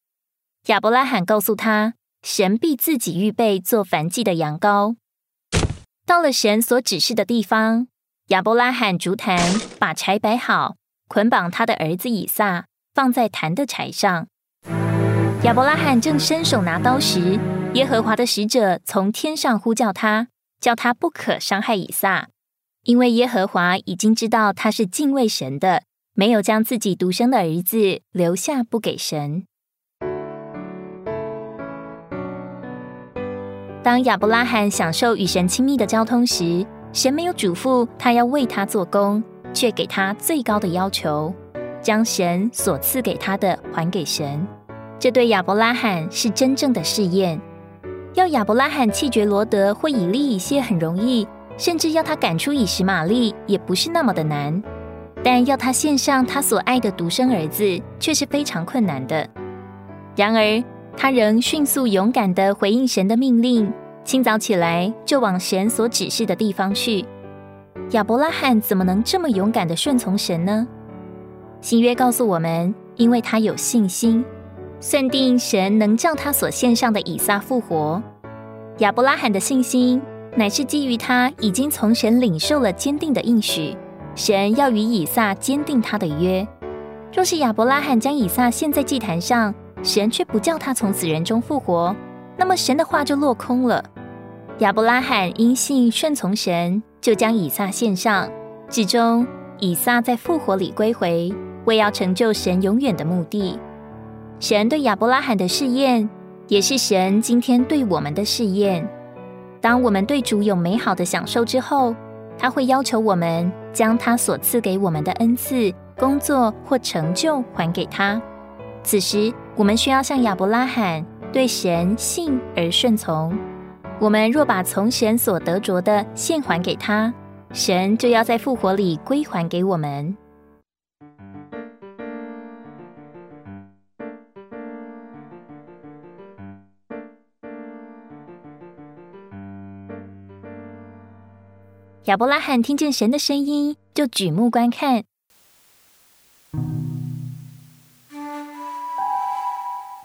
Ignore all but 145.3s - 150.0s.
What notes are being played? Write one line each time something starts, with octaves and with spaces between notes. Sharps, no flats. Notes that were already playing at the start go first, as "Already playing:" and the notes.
B2 D#3
D4
B5
G5 G#5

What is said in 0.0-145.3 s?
亚伯拉罕告诉他：“神必自己预备做燔祭的羊羔。”到了神所指示的地方，亚伯拉罕竹坛把柴摆好，捆绑他的儿子以撒，放在坛的柴上。亚伯拉罕正伸手拿刀时，耶和华的使者从天上呼叫他。叫他不可伤害以撒，因为耶和华已经知道他是敬畏神的，没有将自己独生的儿子留下不给神。当亚伯拉罕享受与神亲密的交通时，神没有嘱咐他要为他做工，却给他最高的要求，将神所赐给他的还给神。这对亚伯拉罕是真正的试验。要亚伯拉罕弃绝罗德或以利以谢很容易，甚至要他赶出以实玛利也不是那么的难。但要他献上他所爱的独生儿子，却是非常困难的。然而他仍迅速勇敢的回应神的命令，清早起来就往神所指示的地方去。亚伯拉罕怎么能这么勇敢的顺从神呢？新约告诉我们，因为他有信心。算定神能叫他所献上的以撒复活。亚伯拉罕的信心乃是基于他已经从神领受了坚定的应许，神要与以撒坚定他的约。若是亚伯拉罕将以撒献在祭坛上，神却不叫他从死人中复活，那么神的话就落空了。亚伯拉罕因信顺从神，就将以撒献上，最终以撒在复活里归回，为要成就神永远的目的。神对亚伯拉罕的试验，也是神今天对我们的试验。当我们对主有美好的享受之后，他会要求我们将他所赐给我们的恩赐、工作或成就还给他。此时，我们需要像亚伯拉罕对神信而顺从。我们若把从神所得着的献还给他，神就要在复活里归还给我们。亚伯拉罕听见神的声音，就举目观看，